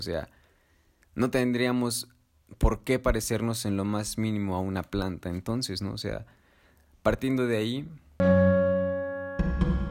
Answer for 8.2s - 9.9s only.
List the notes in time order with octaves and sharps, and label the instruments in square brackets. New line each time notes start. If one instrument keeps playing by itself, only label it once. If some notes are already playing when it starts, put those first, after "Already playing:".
Already playing: [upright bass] F#2 [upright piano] C#4
[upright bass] E3
E3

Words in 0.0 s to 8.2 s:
O sea, no tendríamos por qué parecernos en lo más mínimo a una planta entonces, ¿no? O sea, partiendo de ahí,